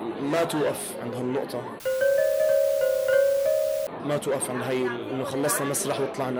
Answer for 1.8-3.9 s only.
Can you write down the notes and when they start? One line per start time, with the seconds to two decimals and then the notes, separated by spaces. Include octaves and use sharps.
1.85 C5
2.01 C#5
2.18 D#5
2.40 D#5
2.49 C#5
2.81 C5
3.08 C5
3.13 C#5
3.46 D#5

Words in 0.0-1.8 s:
ما توقف عند هالنقطة